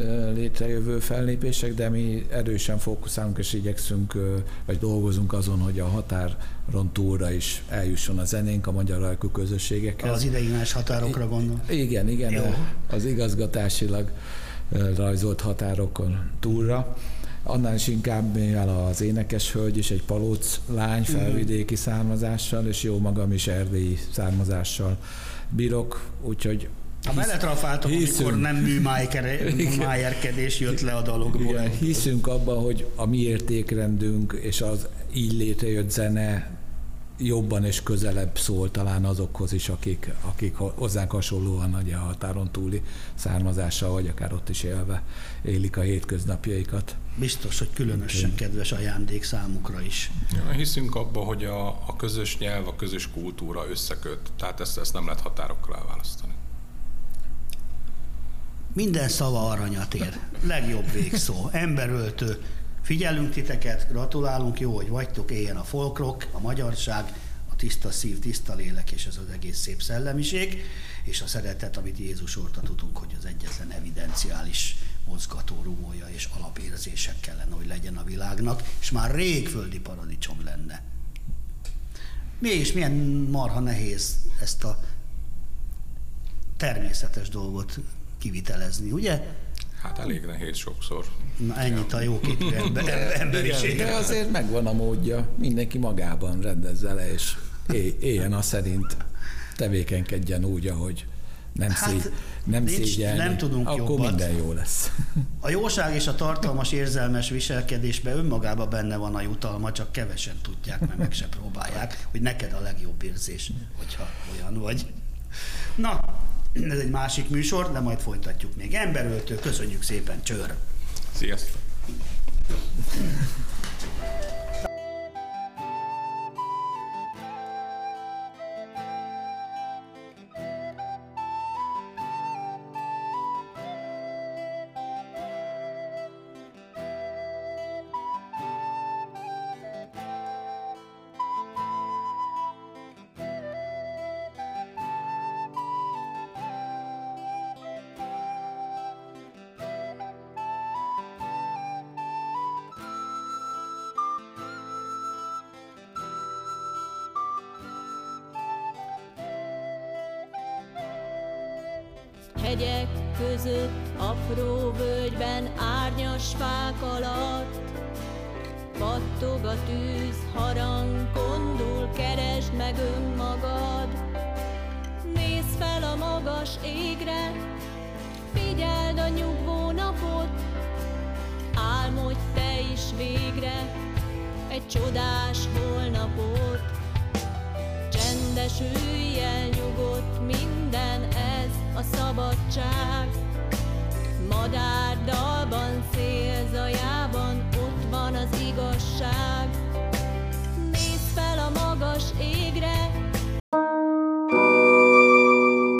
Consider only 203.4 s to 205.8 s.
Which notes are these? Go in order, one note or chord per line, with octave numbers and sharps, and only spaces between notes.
D#4
B2 G3 D6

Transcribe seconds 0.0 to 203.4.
létrejövő fellépések, de mi erősen fókuszálunk és igyekszünk, vagy dolgozunk azon, hogy a határon túlra is eljusson a zenénk a magyar lelkű közösségekhez. Az ideiglenes határokra gondol. Igen, igen, Jó. az igazgatásilag rajzolt határokon túlra. Annál is inkább, mivel az énekes hölgy is egy palóc lány felvidéki származással, és jó magam is erdélyi származással bírok, úgyhogy Ha beletrafáltak, amikor hiszünk. nem műmájerkedés jött le a dologból. Igen, hiszünk abban, hogy a mi értékrendünk és az így létrejött zene jobban és közelebb szól talán azokhoz is, akik, akik hozzánk hasonlóan ugye, a határon túli származással, vagy akár ott is élve élik a hétköznapjaikat. biztos, hogy különösen kedves ajándék számukra is. Ja, hiszünk abba, hogy a, a közös nyelv, a közös kultúra összeköt, tehát ezt, ezt nem lehet határokra elválasztani. Minden szava aranyat ér. Legjobb végszó. Emberöltő. Figyelünk titeket, gratulálunk, jó, hogy vagytok, éljen a folkrok, a magyarság, a tiszta szív, tiszta lélek, és ez az egész szép szellemiség, és a szeretet, amit Jézus orta tudunk, hogy az egyetlen evidenciális mozgató rugója és alapérzések kellene, hogy legyen a világnak, és már rég földi paradicsom lenne. És milyen marha nehéz ezt a természetes dolgot kivitelezni, ugye? Hát elég nehéz sokszor. Na ennyit a jóképű ember, emberiség. De azért megvan a módja, mindenki magában rendezze le, és éljen a szerint, tevékenykedjen úgy, ahogy nem, hát, szégy, nem nincs, szégyelni, nem tudunk akkor jobbat. minden jó lesz. A jóság és a tartalmas érzelmes viselkedésben önmagában benne van a jutalma, csak kevesen tudják, mert meg se próbálják, hogy neked a legjobb érzés, hogyha olyan vagy. Na, ez egy másik műsor, de majd folytatjuk még. Emberöltő, köszönjük szépen, csőr! Sziasztok! Magas égre, figyeld a nyugvó napot, álmodj te is végre egy csodás holnapot. Csendesülj el nyugodt minden ez a szabadság. Madár dalban, szélzajában, ott van az igazság. Nézd fel a magas égre,